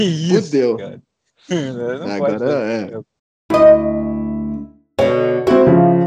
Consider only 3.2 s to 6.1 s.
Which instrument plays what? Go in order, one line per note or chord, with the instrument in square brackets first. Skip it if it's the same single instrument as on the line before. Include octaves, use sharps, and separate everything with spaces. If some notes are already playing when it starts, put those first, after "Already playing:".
[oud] D2 D#5 [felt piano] E4
[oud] B2 D3 [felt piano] C#5
[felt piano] C4 F#4 [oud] E4
[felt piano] C#3 F3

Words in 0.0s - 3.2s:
isso? Fudeu. Agora é